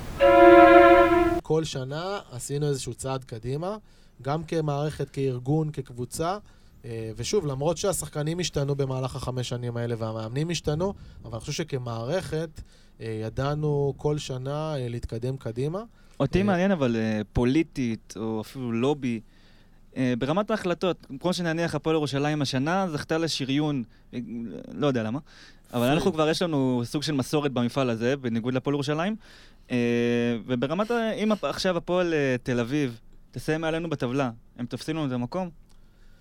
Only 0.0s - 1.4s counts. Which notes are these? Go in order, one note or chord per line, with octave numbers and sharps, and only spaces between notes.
E4 F4 C#5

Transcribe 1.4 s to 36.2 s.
כל שנה עשינו איזשהו צעד קדימה, גם כמערכת, כארגון, כקבוצה. אה, ושוב, למרות שהשחקנים השתנו במהלך החמש שנים האלה והמאמנים השתנו, אבל אני חושב שכמערכת אה, ידענו כל שנה להתקדם קדימה. אותי מעניין אבל פוליטית, או אפילו לובי, ברמת ההחלטות, כמו שנניח הפועל ירושלים השנה, זכתה לשריון, לא יודע למה, אבל אנחנו כבר יש לנו סוג של מסורת במפעל הזה, בניגוד לפועל ירושלים, אה, וברמת, אם עכשיו הפועל אה, תל אביב תסיים מעלינו בטבלה, הם תופסים לנו את המקום?